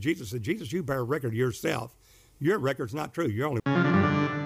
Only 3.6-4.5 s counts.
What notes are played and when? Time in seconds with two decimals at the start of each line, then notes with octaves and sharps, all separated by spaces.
3.66 C#3
3.75 F3
3.84 D3
3.94 G2
4.03 D3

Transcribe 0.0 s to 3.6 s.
Jesus and said, Jesus, you bear record yourself. Your record's not true. You're only